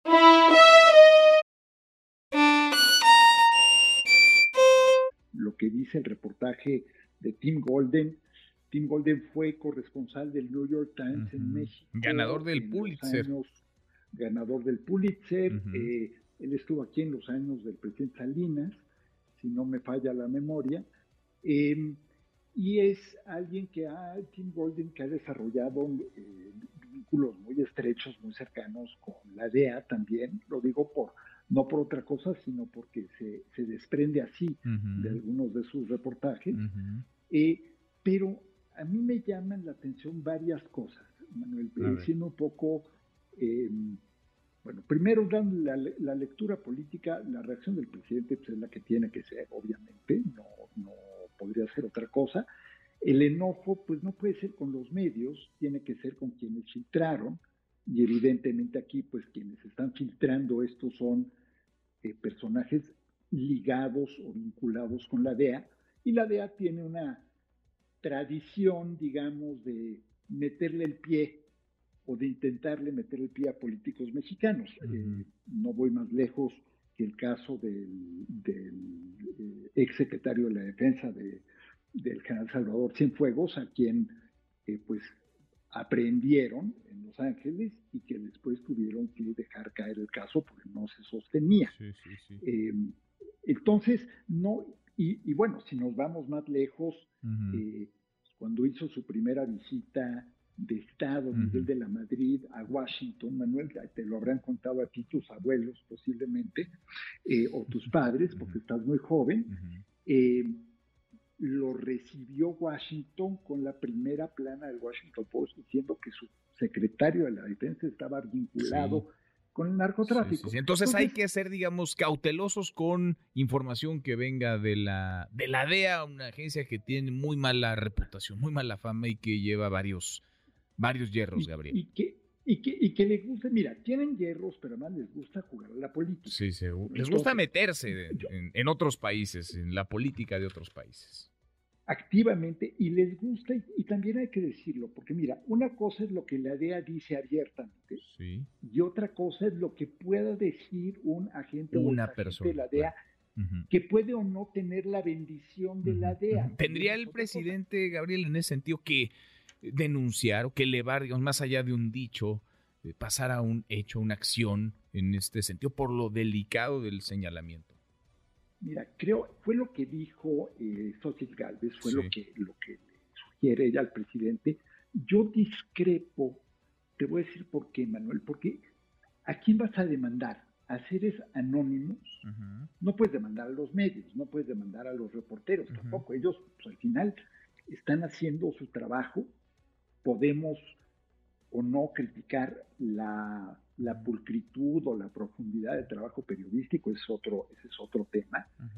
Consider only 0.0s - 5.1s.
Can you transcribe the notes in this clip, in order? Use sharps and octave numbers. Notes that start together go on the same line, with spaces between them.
E4
E5
D#5
D4
F#6
A#5
F7
D7
C5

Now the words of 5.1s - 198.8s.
Lo que dice el reportaje de Tim Golden, Tim Golden fue corresponsal del New York Times en México. Ganador del Pulitzer ganador del Pulitzer. Eh, él estuvo aquí en los años del presidente Salinas, si no me falla la memoria. Em, y es alguien que ha, Tim Golden, que ha desarrollado eh, vínculos muy estrechos, muy cercanos con la DEA también, lo digo por, no por otra cosa, sino porque se, se desprende así de algunos de sus reportajes. Eh, pero a mí me llaman la atención varias cosas, Manuel, siendo un poco em, bueno, primero, la, lectura política, la reacción del presidente pues, es la que tiene que ser, obviamente, no, no podría ser otra cosa. El enojo, pues no puede ser con los medios, tiene que ser con quienes filtraron, y evidentemente aquí, pues quienes están filtrando esto son eh, personajes ligados o vinculados con la DEA, y la DEA tiene una tradición, digamos, de meterle el pie o de intentarle meter el pie a políticos mexicanos. Eh, no voy más lejos que el caso del, del eh, ex secretario de la Defensa de, del general Salvador Cienfuegos, a quien eh, pues aprendieron en Los Ángeles y que después tuvieron que dejar caer el caso porque no se sostenía. Eh, entonces, no, y, bueno, si nos vamos más lejos, eh, cuando hizo su primera visita de Estado, Miguel de la Madrid, a Washington, Manuel, te lo habrán contado a ti tus abuelos posiblemente, eh, o tus padres, porque estás muy joven, lo recibió Washington con la primera plana del Washington Post diciendo que su secretario de la defensa estaba vinculado con el narcotráfico. Entonces, hay que ser, digamos, cautelosos con información que venga de la, de la DEA, una agencia que tiene muy mala reputación, muy mala fama y que lleva varios, varios hierros, Gabriel. Y que, y que, y que les gusta, mira, tienen hierros, pero además les gusta jugar a la política. Sí, sí. les gusta meterse en, otros países, en la política de otros países. Activamente, y les gusta, y, también hay que decirlo, porque mira, una cosa es lo que la DEA dice abiertamente, y otra cosa es lo que pueda decir un agente una persona, de la DEA. que puede o no tener la bendición de la DEA. ¿Tendría el presidente, Gabriel, en ese sentido, que denunciar o que elevar, digamos, más allá de un dicho, eh, pasar a un hecho, una acción en este sentido, por lo delicado del señalamiento? Mira, creo, fue lo que dijo eh, Galvez, fue lo, que, lo que sugiere ella al presidente. Yo discrepo, te voy a decir por qué, Manuel, porque ¿a quién vas a demandar? ¿A seres anónimos? No puedes demandar a los medios, no puedes demandar a los reporteros tampoco. Ellos, pues, al final, están haciendo su trabajo podemos o no criticar la, pulcritud o la profundidad del trabajo periodístico, es otro, ese es otro tema.